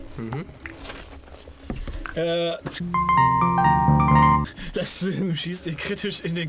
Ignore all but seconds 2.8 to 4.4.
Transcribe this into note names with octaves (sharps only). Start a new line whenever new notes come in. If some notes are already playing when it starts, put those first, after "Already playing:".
Already playing: C2 F3
D2 C6
C6
C3 A#5
F3 D6
G5
D2 A#5
D2
D6
C6
D2 A#5
C6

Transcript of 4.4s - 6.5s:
das Du sind... schießt dir kritisch in den